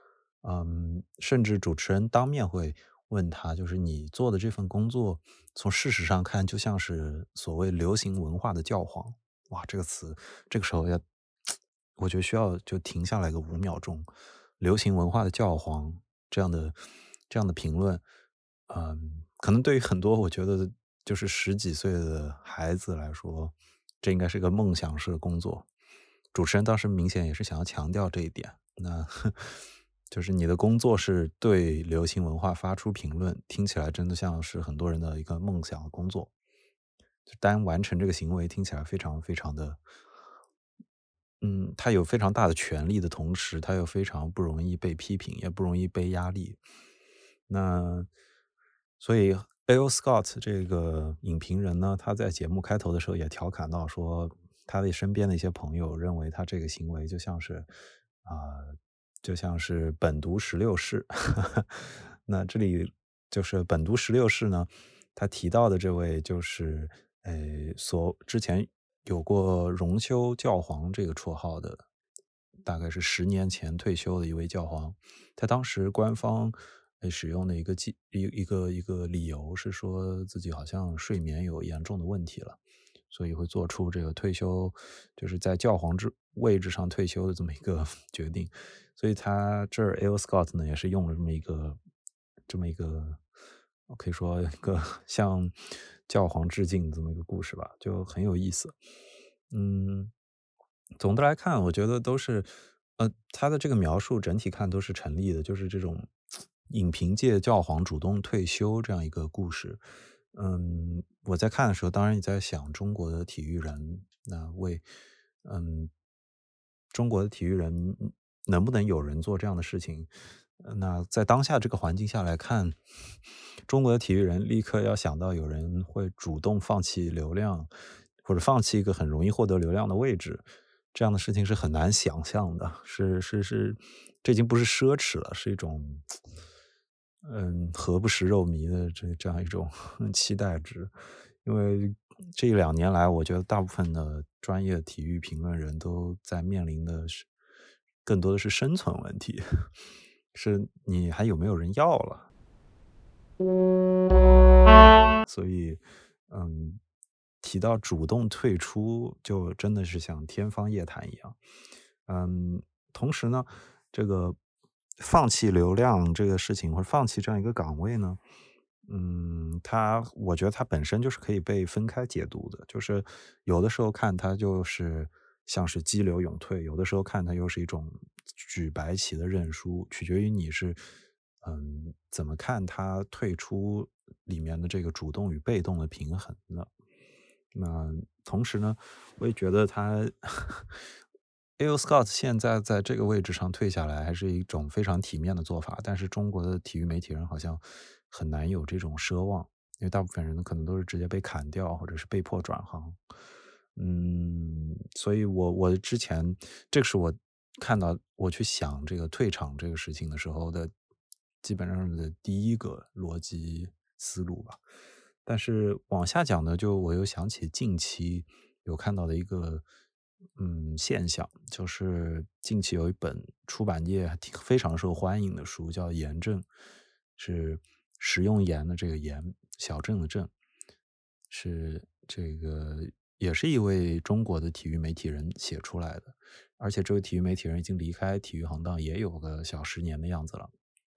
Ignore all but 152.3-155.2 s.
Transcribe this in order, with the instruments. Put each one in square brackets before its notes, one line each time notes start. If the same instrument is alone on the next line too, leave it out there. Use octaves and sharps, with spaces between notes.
[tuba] F#3
[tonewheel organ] B1 [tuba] F#3
[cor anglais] A3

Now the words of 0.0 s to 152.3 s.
嗯，甚至主持人当面会问他，就是你做的这份工作，从事实上看，就像是所谓流行文化的教皇。哇，这个词，这个时候要，我觉得需要就停下来个五秒钟。”流行文化的教皇这样的这样的评论，嗯，可能对于很多我觉得就是十几岁的孩子来说，这应该是个梦想式的工作。主持人当时明显也是想要强调这一点，那就是你的工作是对流行文化发出评论，听起来真的像是很多人的一个梦想的工作。单完成这个行为听起来非常非常的。嗯，他有非常大的权利的同时，他又非常不容易被批评，也不容易被压力。那所以，A.O. Scott 这个影评人呢，他在节目开头的时候也调侃到说，他的身边的一些朋友认为他这个行为就像是啊，就像是本读十六世。那这里就是本读十六世呢，他提到的这位就是呃，所之前。有过“荣休教皇”这个绰号的，大概是十年前退休的一位教皇。他当时官方使用的一个记一一个一个理由是说自己好像睡眠有严重的问题了，所以会做出这个退休，就是在教皇之位置上退休的这么一个 决定。所以他这儿 L Scott 呢也是用了这么一个 这么一个，可以说一个 像。教皇致敬这么一个故事吧，就很有意思。嗯，总的来看，我觉得都是呃，他的这个描述整体看都是成立的，就是这种影评界教皇主动退休这样一个故事。嗯，我在看的时候，当然也在想中国的体育人，那为嗯中国的体育人能不能有人做这样的事情？那在当下这个环境下来看，中国的体育人立刻要想到有人会主动放弃流量，或者放弃一个很容易获得流量的位置。这样的事情是很难想象的，是是是，这已经不是奢侈了，是一种，嗯，何不食肉糜的这这样一种期待值。因为这两年来，我觉得大部分的专业体育评论人都在面临的是，更多的是生存问题，是你还有没有人要了？